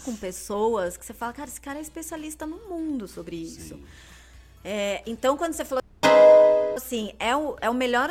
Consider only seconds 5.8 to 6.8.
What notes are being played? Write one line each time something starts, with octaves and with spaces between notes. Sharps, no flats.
D#4 G#4 B4 C5 D#5 E5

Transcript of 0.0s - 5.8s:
com pessoas que você fala, cara, esse cara é especialista no mundo sobre isso. É, então, quando você falou